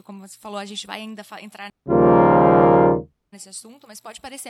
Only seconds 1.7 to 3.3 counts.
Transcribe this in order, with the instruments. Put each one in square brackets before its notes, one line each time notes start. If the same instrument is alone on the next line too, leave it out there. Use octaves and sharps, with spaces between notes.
[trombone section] D#2 C#3 F3 G3 A#3 F4